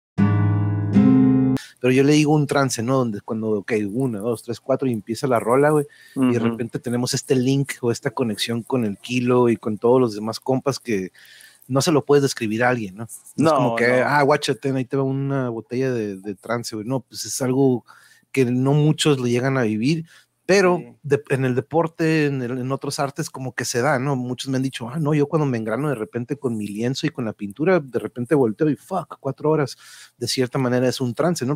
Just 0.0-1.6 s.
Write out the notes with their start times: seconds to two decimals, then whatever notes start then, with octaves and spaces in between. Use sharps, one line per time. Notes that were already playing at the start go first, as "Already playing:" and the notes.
0.18 G#2 E3 G#3 D4
0.93 D2 C3 G#3 C4